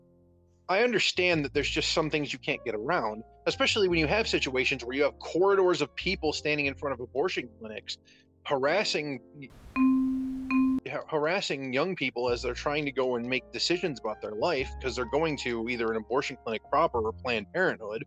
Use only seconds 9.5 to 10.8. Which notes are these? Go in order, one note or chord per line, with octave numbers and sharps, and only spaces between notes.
C4
C4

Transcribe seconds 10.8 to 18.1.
harassing young people as they're trying to go and make decisions about their life because they're going to either an abortion clinic proper or planned parenthood.